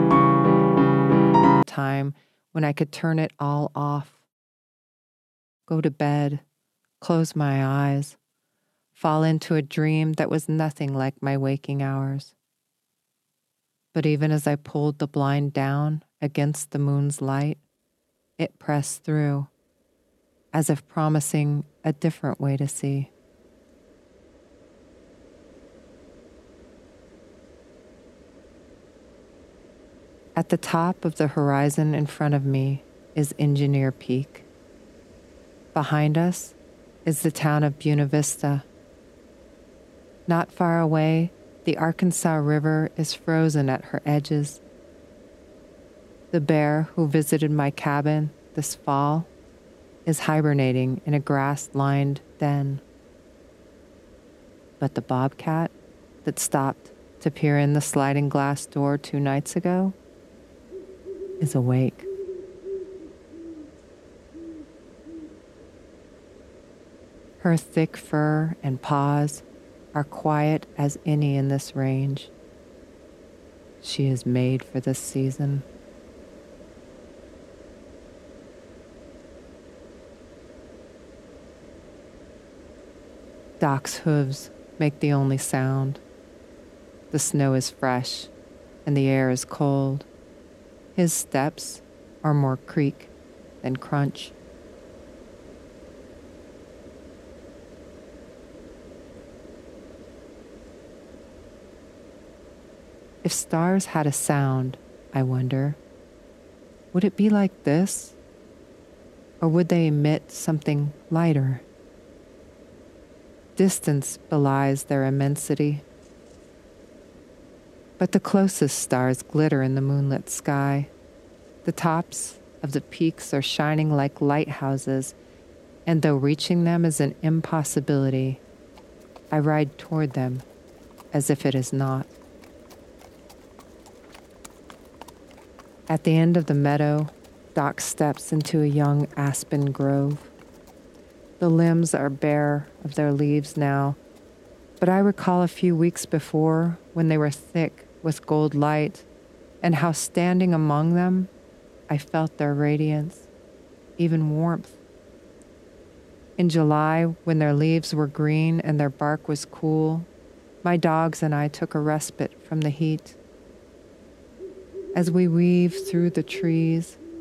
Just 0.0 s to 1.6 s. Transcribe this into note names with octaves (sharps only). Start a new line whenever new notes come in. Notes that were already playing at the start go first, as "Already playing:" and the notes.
Already playing: C#3 E3 G3
C#3 C#6
E3 G3
C#3
E3 G3
A#5
C#3 B5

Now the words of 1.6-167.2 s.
time when I could turn it all off, go to bed, close my eyes, fall into a dream that was nothing like my waking hours. But even as I pulled the blind down against the moon's light, it pressed through, as if promising a different way to see. At the top of the horizon in front of me is Engineer Peak. Behind us is the town of Buena Vista not far away, the Arkansas River is frozen at her edges. The bear who visited my cabin this fall is hibernating in a grass lined den. But the bobcat that stopped to peer in the sliding glass door two nights ago is awake. Her thick fur and paws are quiet as any in this range. She is made for this season. Doc's hooves make the only sound. The snow is fresh and the air is cold. His steps are more creak than crunch. If stars had a sound, I wonder, would it be like this? Or would they emit something lighter? Distance belies their immensity. But the closest stars glitter in the moonlit sky. The tops of the peaks are shining like lighthouses, and though reaching them is an impossibility, I ride toward them as if it is not. At the end of the meadow, Doc steps into a young aspen grove. The limbs are bare of their leaves now, But I recall a few weeks before when they were thick with gold light, and how standing among them, I felt their radiance, even warmth. In July, when their leaves were green and their bark was cool, my dogs and I took a respite from the heat. As we weave through the trees,